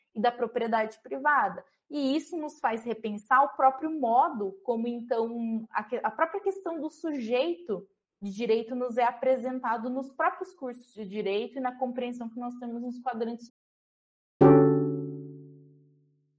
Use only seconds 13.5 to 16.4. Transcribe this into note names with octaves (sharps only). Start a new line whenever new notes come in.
D3 C#4 F#4 G4 A4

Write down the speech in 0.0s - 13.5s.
e da propriedade privada. E isso nos faz repensar o próprio modo como então a, a própria questão do sujeito de direito nos é apresentado nos próprios cursos de direito e na compreensão que nós temos nos quadrantes